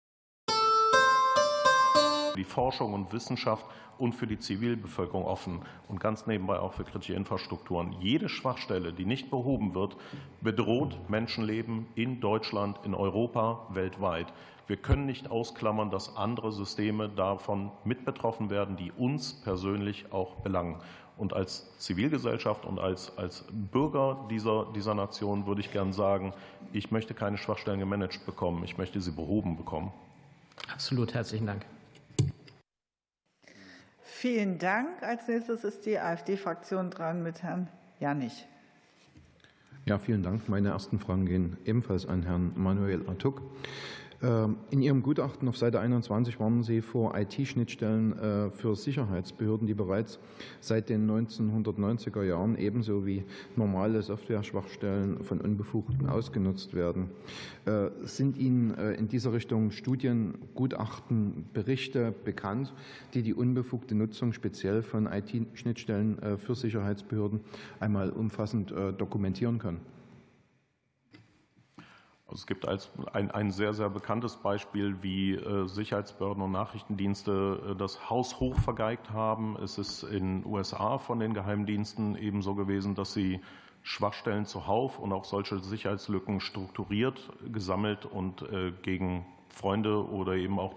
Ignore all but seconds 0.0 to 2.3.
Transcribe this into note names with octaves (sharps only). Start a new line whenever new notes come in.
A4
C5
D5
C5
D4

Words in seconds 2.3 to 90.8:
die Forschung und Wissenschaft und für die Zivilbevölkerung offen und ganz nebenbei auch für kritische Infrastrukturen. Jede Schwachstelle, die nicht behoben wird, bedroht Menschenleben in Deutschland, in Europa, weltweit. Wir können nicht ausklammern, dass andere Systeme davon mit betroffen werden, die uns persönlich auch belangen. Und als Zivilgesellschaft und als, als Bürger dieser, dieser Nation würde ich gern sagen, ich möchte keine Schwachstellen gemanagt bekommen, ich möchte sie behoben bekommen. Absolut, herzlichen Dank. Vielen Dank. Als nächstes ist die AfD-Fraktion dran mit Herrn Janich. Ja, vielen Dank. Meine ersten Fragen gehen ebenfalls an Herrn Manuel Artuk. Ähm, in Ihrem Gutachten auf Seite 21 warnen Sie vor IT-Schnittstellen äh, für Sicherheitsbehörden, die bereits seit den 1990er Jahren ebenso wie normale Software-Schwachstellen von Unbefugten ausgenutzt werden. Äh, sind Ihnen äh, in dieser Richtung Studien, Gutachten, Berichte bekannt, die die unbefugte Nutzung speziell von IT-Schnittstellen für Sicherheitsbehörden einmal umfassend dokumentieren können? Also es gibt als ein, ein sehr, sehr bekanntes Beispiel, wie äh, Sicherheitsbehörden und Nachrichtendienste äh, das Haus hoch vergeigt haben. Es ist in den USA von den Geheimdiensten ebenso gewesen, dass sie Schwachstellen zuhauf und auch solche Sicherheitslücken strukturiert, gesammelt und äh, gegen Freunde oder eben auch